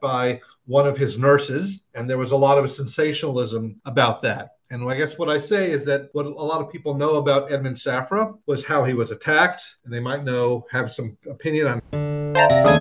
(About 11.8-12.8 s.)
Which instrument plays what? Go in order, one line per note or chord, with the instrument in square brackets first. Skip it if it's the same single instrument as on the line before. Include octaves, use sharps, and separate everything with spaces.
[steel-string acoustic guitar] D3
[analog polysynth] C5 A5 A#5 [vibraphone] D5 E5 F5
[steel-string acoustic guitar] C3 [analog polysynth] A#6
[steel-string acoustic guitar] D#2 A3 D4 [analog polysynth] C#3 D#6 G#6